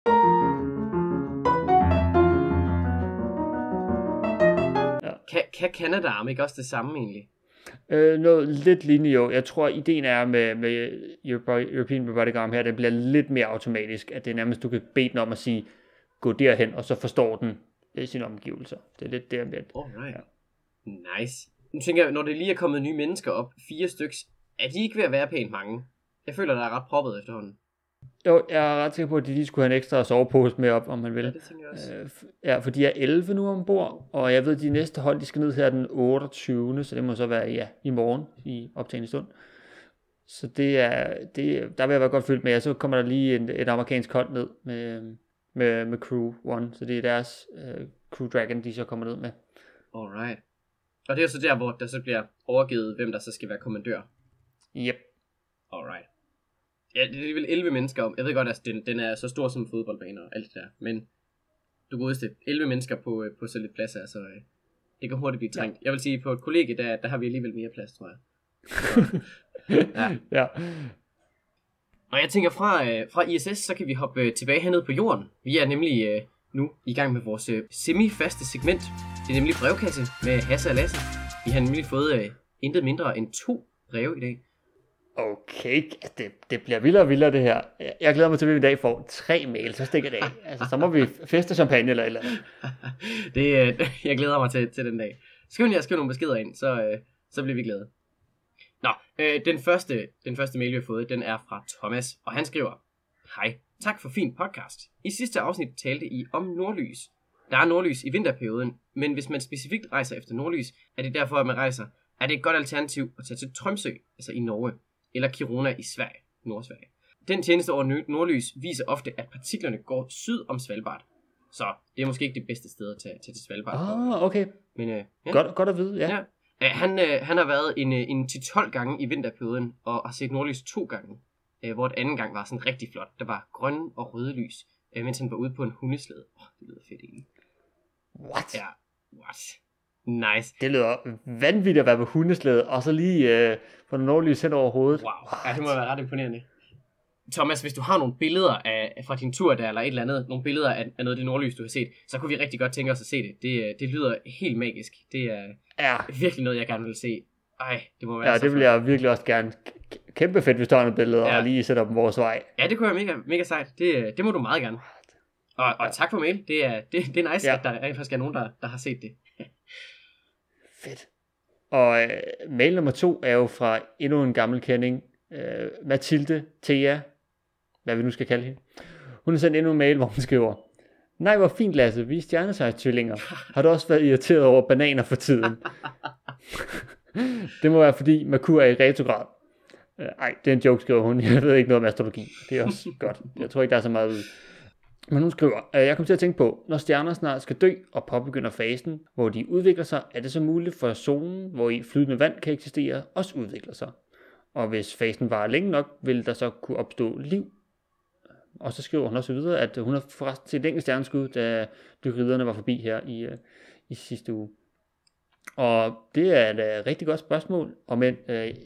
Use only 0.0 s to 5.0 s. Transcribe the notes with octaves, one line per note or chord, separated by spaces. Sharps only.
A3 A#4 A#5
F3
C#3
C#3
A3
F3
C#3
C#3
E3 B4 B5
C#3
F#4 F#5
F2
E5
F2
E3 F4 F5
C#3
F2
F2
B3
F#3
A#2
D#4
B3
F#3
A#2
D#4
A3 E5
F3 D#5
C3 E5
D4 G#4 G#5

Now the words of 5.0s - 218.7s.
Ja. Kan, kan Canada-arm ikke også det samme egentlig? Øh, noget lidt lignende jo. Jeg tror, ideen er med, med Europe- European Robotic Arm her, den bliver lidt mere automatisk, at det er nærmest, du kan bede den om at sige, gå derhen, og så forstår den øh, sine omgivelser. Det er lidt der med, Alright. Nice. Nu tænker jeg, når det lige er kommet nye mennesker op, fire styks, er de ikke ved at være pænt mange? Jeg føler, der er ret proppet efterhånden. Jo, jeg er ret sikker på, at de lige skulle have en ekstra sovepose med op, om man vil. Ja, det tænker jeg også. Øh, ja, for de er 11 nu ombord, og jeg ved, at de næste hold, de skal ned her den 28. Så det må så være, ja, i morgen, i optagende stund. Så det er, det, der vil jeg være godt fyldt med, og så kommer der lige en, et amerikansk hold ned med, med, med Crew One, så det er deres uh, Crew Dragon, de så kommer ned med. Alright. Og det er så der, hvor der så bliver overgivet, hvem der så skal være kommandør. Yep. Alright. Ja, det er alligevel 11 mennesker. Jeg ved godt, at den, den er så stor som en fodboldbane og alt det der. Men du godeste 11 mennesker på, øh, på så lidt plads, altså øh, det kan hurtigt blive trængt. Ja. Jeg vil sige, på et kollegie, der, der har vi alligevel mere plads, tror jeg. ja. Ja. Og jeg tænker, fra, øh, fra ISS, så kan vi hoppe øh, tilbage hernede på jorden. Vi er nemlig øh, nu i gang med vores øh, semi-faste segment. Det er nemlig brevkasse med Hasse og Lasse. Vi har nemlig fået øh, intet mindre end to breve i dag. Okay, det, det bliver vildere og vildere det her. Jeg- glæder mig til, at vi i dag får tre mail, så stikker det af. Altså, så må vi feste champagne eller eller andet. det, øh, jeg glæder mig til, til den dag. Skriv jer skriv nogle beskeder ind, så, øh, så bliver vi glade. Nå, øh, den, første, den første mail, vi har fået, den er fra Thomas, og han skriver, Hej, tak for fin podcast. I sidste afsnit talte I om nordlys. Der er nordlys i vinterperioden, men hvis man specifikt rejser efter nordlys, er det derfor, at man rejser, er det et godt alternativ at tage til Tromsø, altså i Norge, eller Kiruna i Sverige, Nordsverige. den tjeneste over nordlys viser ofte, at partiklerne går syd om Svalbard. Så det er måske ikke det bedste sted at tage, tage til Svalbard. Ah, okay. Men øh, ja. Godt, godt at vide, ja. Ja. Ja, han, øh, han har været en, øh, en 10-12 gange i vinterperioden, og har set nordlys to gange. Øh, hvor et anden gang var sådan rigtig flot. Der var grønne og røde lys, øh, mens han var ude på en hundeslæde. Åh, oh, det lyder fedt egentlig. What? Ja, what? Nice. Det lyder vanvittigt at være på hundeslæde, og så lige øh, få den nordlys hen over hovedet. Wow, ja, det må være ret imponerende. Thomas, hvis du har nogle billeder af, fra din tur der, eller et eller andet, nogle billeder af, af noget af det nordlys, du har set, så kunne vi rigtig godt tænke os at se det. Det, øh, det lyder helt magisk. Det er Ja, virkelig noget, jeg gerne vil se. Ej, det må være ja det vil jeg virkelig også gerne. Kæmpe fedt, hvis du har nogle billeder, Ja. og lige sætter dem vores vej. Ja, det kunne være mega, mega sejt. Det, øh, det må du meget gerne. Og, og tak for mail. Det er, det, det er nice, Ja. ja. at der rent faktisk er nogen, der, der har set det. Fedt. Og øh, mail nummer to er jo fra endnu en gammel kending, øh, Mathilde Thea, hvad vi nu skal kalde hende. Hun har sendt endnu en mail, hvor hun skriver, Nej, hvor fint Lasse, vi er stjernesejtvillinger. Har du også været irriteret over bananer for tiden? det må være fordi Merkur er i retrograd. Øh, Ej, det er en joke, skriver hun. Jeg ved ikke noget om astrologi. Det er også godt. Jeg tror ikke, der er så meget ud. Men hun skriver, "Øh, jeg kom til at tænke på, når stjerner snart skal dø og påbegynder fasen, hvor de udvikler sig, er det så muligt for zonen, hvor i flydende vand kan eksistere, også udvikler sig. Og hvis fasen varer længe nok, vil der så kunne opstå liv. Og så skriver hun også videre, at hun har forresten set enkelt stjerneskud, da dykkeriderne var forbi her i, øh, i sidste uge. Og det er et øh, rigtig godt spørgsmål, og men øh,